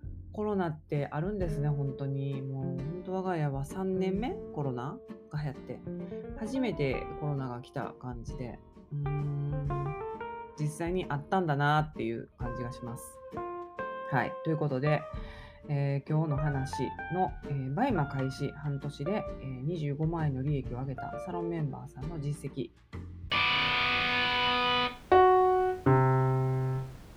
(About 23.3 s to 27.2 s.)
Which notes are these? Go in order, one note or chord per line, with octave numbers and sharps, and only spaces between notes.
B3 D5
F#4
C3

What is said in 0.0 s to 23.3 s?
コロナってあるんですね、本当に。もう、本当我が家は3年目コロナ が流行って、初めてコロナが来た感じで、うん、実際にあったんだなっていう感じがします。はい。ということで、えー、今日の話 の、えー、バイマ開始半年で、えー、25万円の利益を上げたサロンメンバーさんの実績